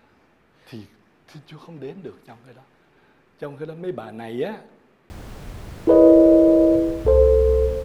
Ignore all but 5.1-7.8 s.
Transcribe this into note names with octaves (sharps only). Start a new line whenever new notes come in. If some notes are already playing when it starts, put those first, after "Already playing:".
E4 G#4 A#4 B4 C#5 D#5
C2 A4 C5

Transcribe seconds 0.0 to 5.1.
thì Thiên Chúa không đến được trong cái đó. Trong cái đó mấy bà này á